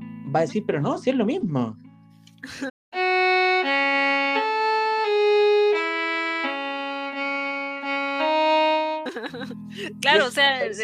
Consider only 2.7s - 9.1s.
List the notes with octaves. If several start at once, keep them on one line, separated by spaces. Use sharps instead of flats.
F#4
C#4
A4
G#4
E4
C#4
C#4
C#4
D#4